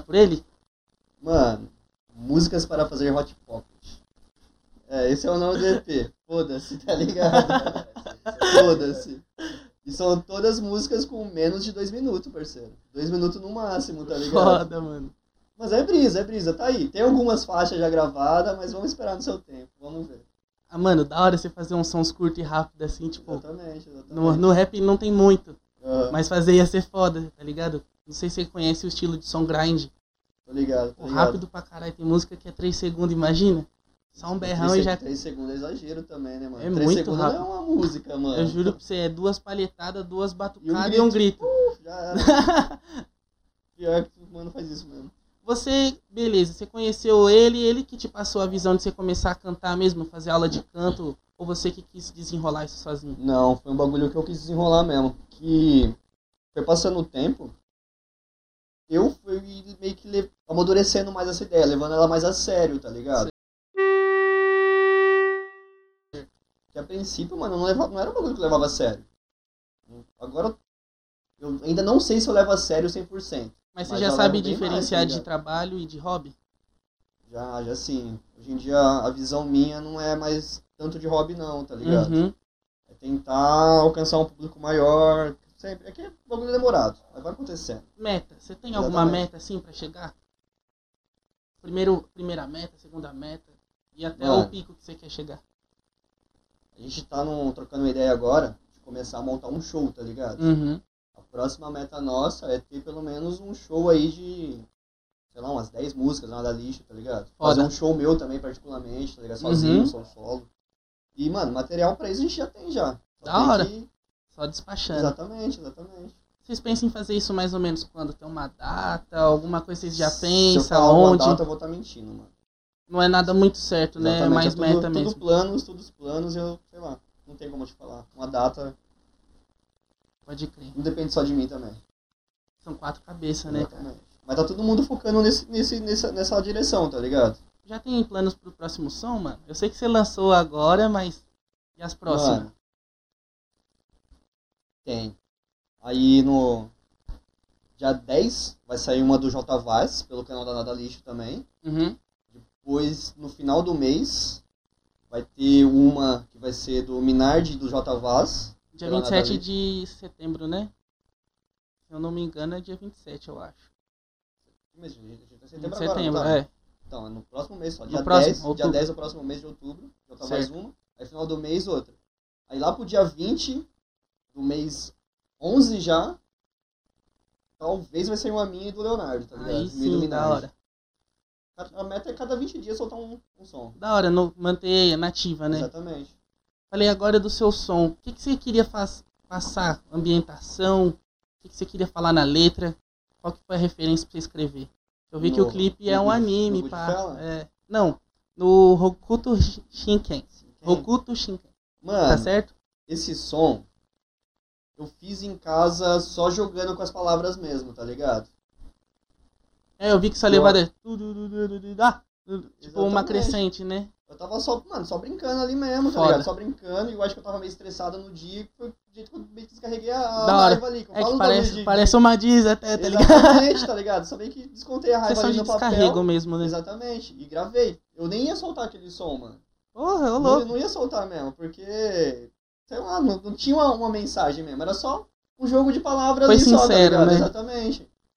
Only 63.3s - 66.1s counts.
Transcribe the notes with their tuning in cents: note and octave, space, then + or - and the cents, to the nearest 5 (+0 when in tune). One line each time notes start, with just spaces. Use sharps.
G4 -30